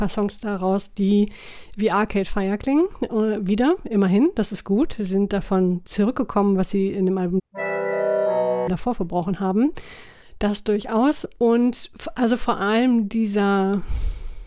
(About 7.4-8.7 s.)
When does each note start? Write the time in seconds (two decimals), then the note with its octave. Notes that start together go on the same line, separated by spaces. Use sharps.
7.55 C3 E3 G3 E5
7.89 D#5
8.25 B2 F#3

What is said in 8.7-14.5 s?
davor verbrochen haben. Das durchaus. Und also vor allem dieser